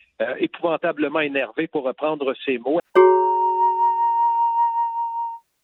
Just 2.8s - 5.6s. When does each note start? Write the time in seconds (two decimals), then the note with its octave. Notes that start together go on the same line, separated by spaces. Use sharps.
2.96 F#4 G#4 C#5 A#5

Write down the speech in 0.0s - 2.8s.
euh, épouvantablement énervée pour reprendre ses mots.